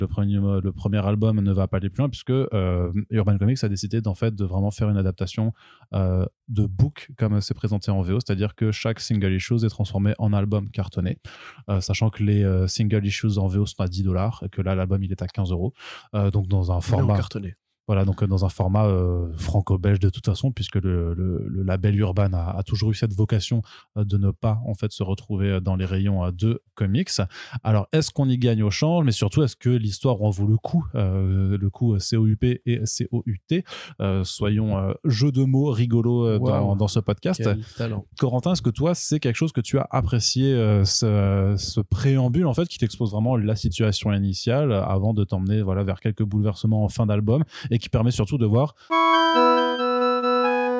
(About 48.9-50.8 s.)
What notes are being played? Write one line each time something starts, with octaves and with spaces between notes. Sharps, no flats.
E4 C#6
G6
B3 E6
G6
B3 E6
E6
B3 E6
G#5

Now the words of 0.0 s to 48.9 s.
le premier le premier album ne va pas aller plus loin puisque euh, Urban Comics a décidé d'en fait de vraiment faire une adaptation euh, de book comme c'est présenté en VO c'est-à-dire que chaque single issue est transformé en album cartonné euh, sachant que les euh, single issues en VO sont à 10 dollars et que là l'album il est à 15 euros Euh, donc dans un Format format cartonné. Voilà, donc euh, dans un format euh, franco-belge de toute façon, puisque le, le, le label Urban a, a toujours eu cette vocation euh, de ne pas en fait se retrouver dans les rayons de comics. Alors, est-ce qu'on y gagne au change, mais surtout est-ce que l'histoire en vaut le coup, euh, le coup COUP et COUT euh, Soyons jeux de mots rigolos euh, dans, ce podcast. Corentin, est-ce que toi, c'est quelque chose que tu as apprécié, ce, ce préambule en fait, qui t'expose vraiment la situation initiale avant de t'emmener voilà vers quelques bouleversements en fin d'album et qui permet surtout de voir